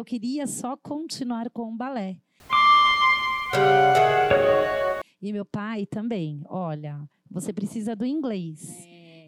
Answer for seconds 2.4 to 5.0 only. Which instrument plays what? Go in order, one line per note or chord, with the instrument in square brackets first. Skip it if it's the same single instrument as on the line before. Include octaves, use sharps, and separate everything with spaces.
[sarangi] C6 [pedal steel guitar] D6
[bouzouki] C#3 G3 [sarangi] F#5
[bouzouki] D#3 G#4 E5
[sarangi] F#4 [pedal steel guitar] C#5 D#5